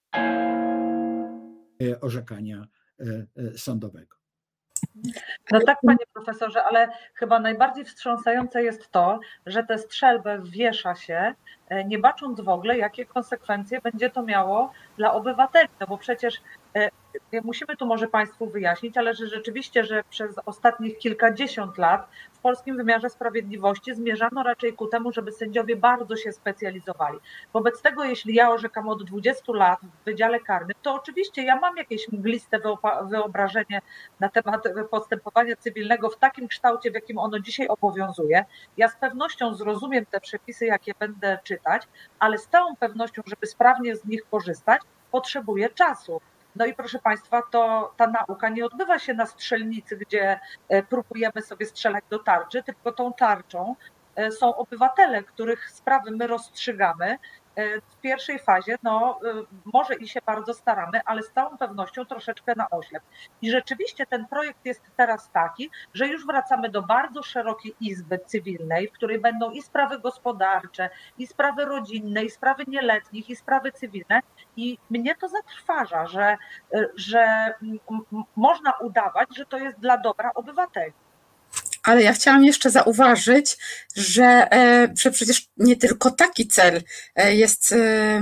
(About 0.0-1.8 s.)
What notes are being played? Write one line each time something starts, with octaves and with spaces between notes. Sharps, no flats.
A#3 E4 C5 C#5 F5 G#5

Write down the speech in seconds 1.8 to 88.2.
orzekania sądowego. No tak, panie profesorze, ale chyba najbardziej wstrząsające jest to, że tę strzelbę wiesza się, e, nie bacząc w ogóle, jakie konsekwencje będzie to miało dla obywateli. No bo przecież e, musimy tu może Państwu wyjaśnić, ale że rzeczywiście, że przez ostatnich kilkadziesiąt lat w polskim wymiarze sprawiedliwości zmierzano raczej ku temu, żeby sędziowie bardzo się specjalizowali. Wobec tego, jeśli ja orzekam od 20 lat w Wydziale Karnym, to oczywiście ja mam jakieś mgliste wyobrażenie na temat postępowania cywilnego w takim kształcie, w jakim ono dzisiaj obowiązuje. Ja z pewnością zrozumiem te przepisy, jakie będę czytać, ale z całą pewnością, żeby sprawnie z nich korzystać, potrzebuję czasu. No i proszę Państwa, to ta nauka nie odbywa się na strzelnicy, gdzie e, próbujemy sobie strzelać do tarczy, tylko tą tarczą e, są obywatele, których sprawy my rozstrzygamy, w pierwszej fazie, no e, może i się bardzo staramy, ale z całą pewnością troszeczkę na oślep. I rzeczywiście ten projekt jest teraz taki, że już wracamy do bardzo szerokiej izby cywilnej, w której będą i sprawy gospodarcze, i sprawy rodzinne, i sprawy nieletnich, i sprawy cywilne. I mnie to zatrważa, że, e, że można udawać, że to jest dla dobra obywateli ale ja chciałam jeszcze zauważyć, że, e, że przecież nie tylko taki cel e, jest